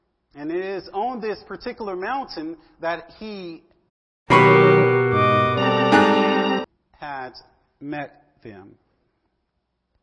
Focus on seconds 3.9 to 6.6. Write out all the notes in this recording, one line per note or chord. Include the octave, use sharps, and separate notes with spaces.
B2 D#3 F#3 A#3 G4 A#4 B5 C#6
G#2 D#5 D6
G3 C4 A4 D5 A#5
G#2 G#4 F#6